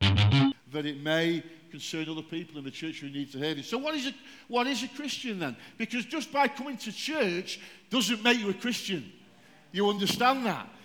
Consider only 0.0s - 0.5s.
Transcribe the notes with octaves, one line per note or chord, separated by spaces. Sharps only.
G2
G#2
C#3